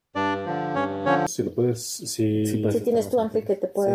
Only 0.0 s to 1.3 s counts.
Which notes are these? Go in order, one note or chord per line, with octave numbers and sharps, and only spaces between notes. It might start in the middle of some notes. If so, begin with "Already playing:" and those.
G2 D4 D5
D3 F3
G2 C#4 C#5
D3 F3 C#4 C#5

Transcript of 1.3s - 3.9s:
Si lo puedes, si, Sí, Si tienes tu ángel que te puede Sí.